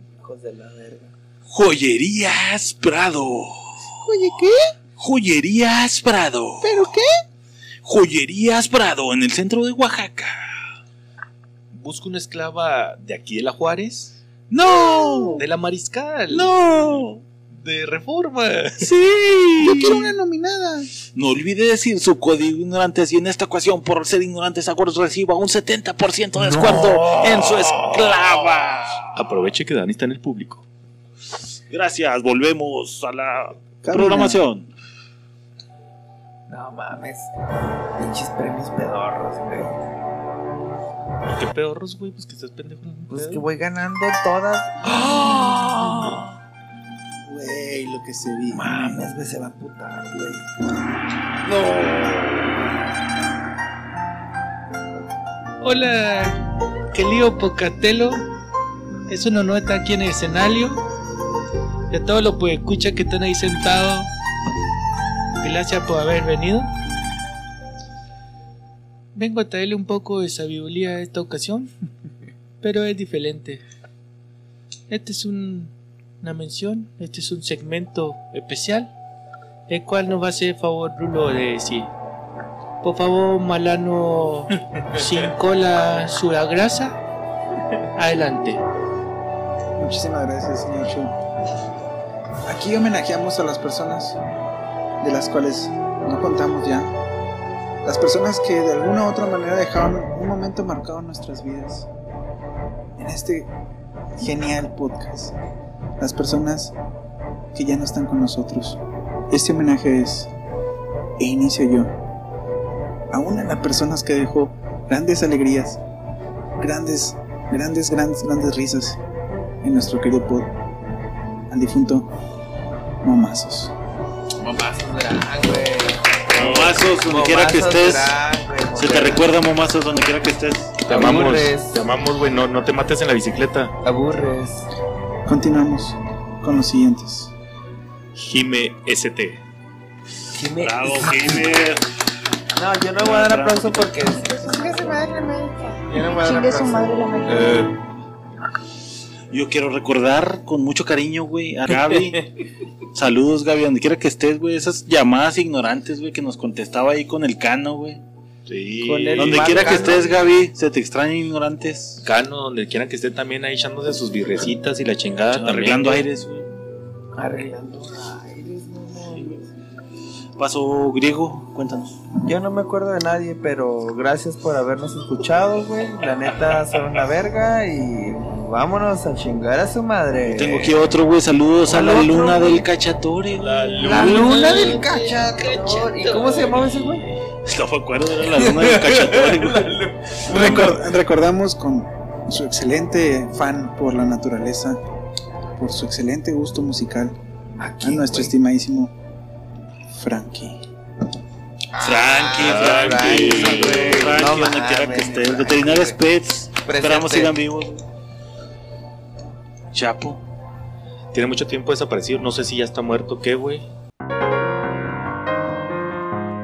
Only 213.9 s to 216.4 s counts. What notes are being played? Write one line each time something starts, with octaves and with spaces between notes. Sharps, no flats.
C2
A#4 C#5
C2 G#4 C5
A#4 C#5
F3
C2
G1
G1
D#3 C5 D#5
G1
F3
F3
G#2